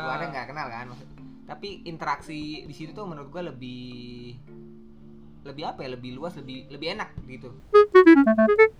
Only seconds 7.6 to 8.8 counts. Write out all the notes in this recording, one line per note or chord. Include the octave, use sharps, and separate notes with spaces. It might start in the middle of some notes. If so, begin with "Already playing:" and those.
G#4
F#4
E4
C#4
A3
A3
G#4
A4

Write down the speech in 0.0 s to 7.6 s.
luarnya nggak kenal kan. Maksud, tapi interaksi di situ tuh menurut gua lebih lebih apa ya? Lebih luas, lebih lebih enak gitu.